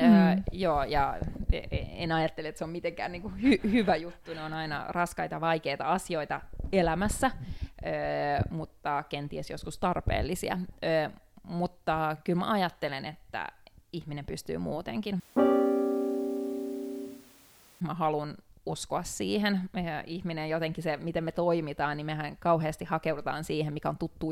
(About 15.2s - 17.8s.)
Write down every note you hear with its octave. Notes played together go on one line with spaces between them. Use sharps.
B3 C#4 G4 D5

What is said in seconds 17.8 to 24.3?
Mä haluan uskoa siihen. Ja ihminen jotenkin se, miten me toimitaan, niin mehän kauheasti hakeudutaan siihen, mikä on tuttua